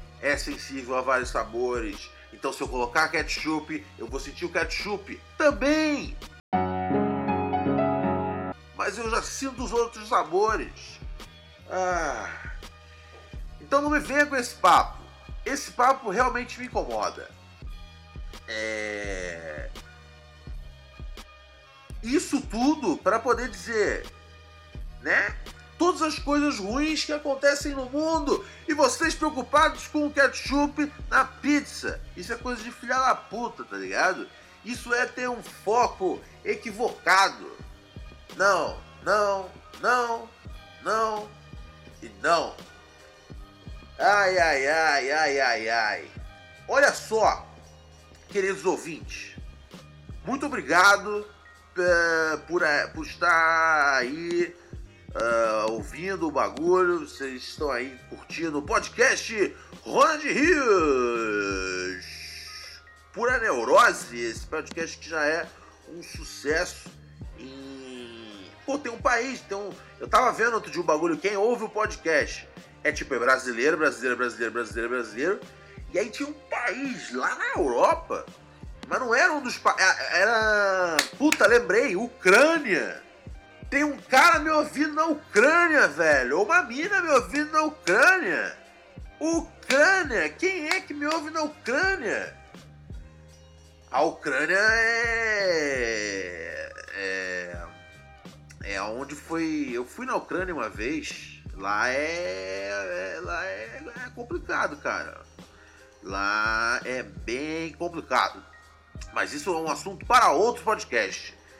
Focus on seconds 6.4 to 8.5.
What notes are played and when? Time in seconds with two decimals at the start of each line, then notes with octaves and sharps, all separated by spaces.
6.53 F#2 F#5
6.90 C#3 G#3
7.28 F#2 G#5
7.53 F#5
7.66 C#3 G#3
7.78 E5
8.03 F#2